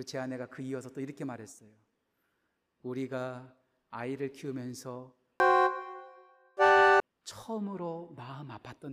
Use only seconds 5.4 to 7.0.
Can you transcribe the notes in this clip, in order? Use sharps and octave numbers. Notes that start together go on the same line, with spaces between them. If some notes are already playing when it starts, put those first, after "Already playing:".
Already playing: F#4 C5 G5
G4 D5 F#5 A5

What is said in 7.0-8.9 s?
처음으로 마음 아팠던